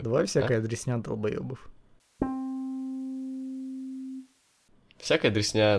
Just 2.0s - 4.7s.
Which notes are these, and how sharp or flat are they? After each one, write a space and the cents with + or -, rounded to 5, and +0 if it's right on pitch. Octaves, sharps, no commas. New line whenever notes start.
C4 +10